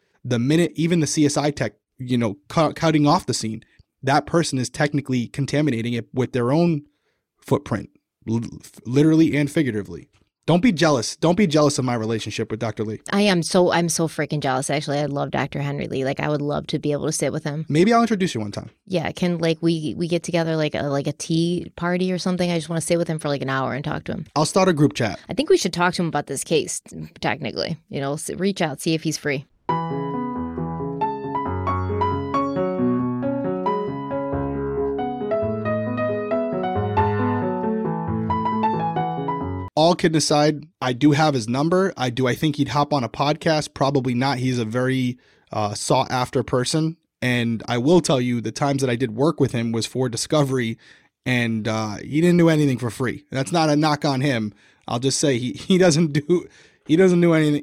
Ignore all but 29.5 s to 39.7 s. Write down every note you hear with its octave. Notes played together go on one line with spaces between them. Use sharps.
E3 B5
C#3
B3
E2
E3
C#3
G#3 A5
C#3
B5
F#2
F#2 C#6
G#3
B5
C#3
C#4 C#6
F#3
B2
B2
C#4
F#3
G#3 B5
C#3
C#4
C#2
G#3
C#3
B3 F#5
G#3
E5
A2
A2 D#5
B3
D#5
G#3
B3 E5
F#3
F#5
G#2
G#2 A5
B3
F#3
A3
E3
A2
A2 B5
B5
A3
A5
E3
G#5
E3 F#5
C#3
B5
F#2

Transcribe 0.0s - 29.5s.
the minute even the CSI tech, you know, cu- cutting off the scene, that person is technically contaminating it with their own footprint, l- literally and figuratively. Don't be jealous. Don't be jealous of my relationship with Dr. Lee. I am so I'm so freaking jealous. Actually, I love Dr. Henry Lee. Like I would love to be able to sit with him. Maybe I'll introduce you one time. Yeah, can like we we get together like a like a tea party or something. I just want to sit with him for like an hour and talk to him. I'll start a group chat. I think we should talk to him about this case. Technically, you know, reach out, see if he's free.